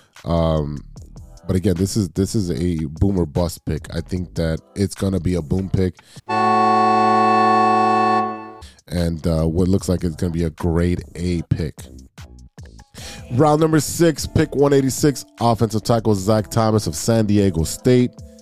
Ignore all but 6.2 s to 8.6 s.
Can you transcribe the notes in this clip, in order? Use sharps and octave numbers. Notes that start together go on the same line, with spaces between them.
A2 F#4 A5